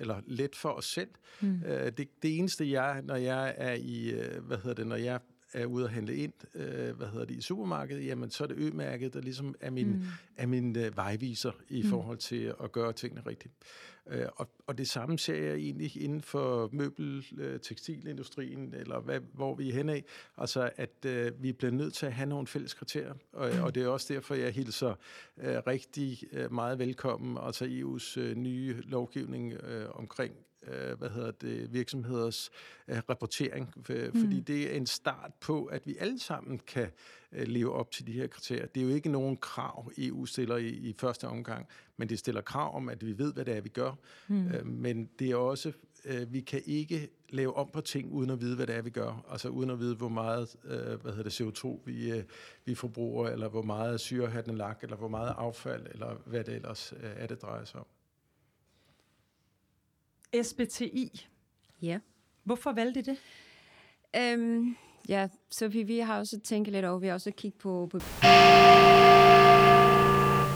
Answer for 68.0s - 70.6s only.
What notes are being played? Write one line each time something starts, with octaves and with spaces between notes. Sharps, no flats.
C#3 G3 F5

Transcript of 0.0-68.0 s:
eller let for os selv. Mm. Øh, det, det eneste jeg, når jeg er i, øh, hvad hedder det, når jeg er ude at handle ind, øh, hvad hedder det, i supermarkedet, jamen så er det ø-mærket, der ligesom er min, mm. er min øh, vejviser i mm. forhold til at gøre tingene rigtigt. Øh, og, og det samme ser jeg egentlig inden for møbel, øh, tekstilindustrien, eller hvad, hvor vi er hen af. Altså, at øh, vi bliver nødt til at have nogle fælles kriterier, og, mm. og det er også derfor, jeg hilser øh, rigtig øh, meget velkommen, altså EU's øh, nye lovgivning øh, omkring øh, hvad hedder det, virksomheders øh, rapportering, for, mm. fordi det er en start på, at vi alle sammen kan øh, leve op til de her kriterier. Det er jo ikke nogen krav, EU stiller i, i første omgang, men det stiller krav om, at vi ved, hvad det er, vi gør. Mm. Øh, men det er også, øh, vi kan ikke lave om på ting, uden at vide, hvad det er, vi gør. Altså uden at vide, hvor meget øh, hvad hedder det, CO2 vi, øh, vi forbruger, eller hvor meget syre har den lagt, eller hvor meget affald, eller hvad det ellers øh, er, det drejer sig om. SBTI. Ja. Hvorfor valgte I det? Øhm, ja, så vi, vi har også tænkt lidt over, vi har også kigget på, på